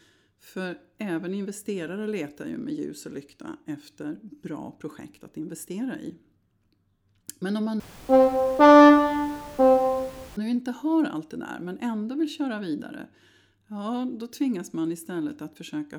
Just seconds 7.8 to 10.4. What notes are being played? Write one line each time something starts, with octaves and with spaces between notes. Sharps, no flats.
C4
D4
C4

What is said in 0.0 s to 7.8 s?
För även investerare letar ju med ljus och lykta efter bra projekt att investera i. Men om man